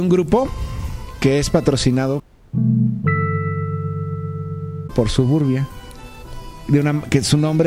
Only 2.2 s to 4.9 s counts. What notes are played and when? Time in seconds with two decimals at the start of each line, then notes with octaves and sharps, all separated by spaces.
2.53 B2 E3 G3 A3
3.03 G2 D3 E3 A4 E6 B6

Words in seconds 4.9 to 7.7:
por Suburbia. De una, que su nombre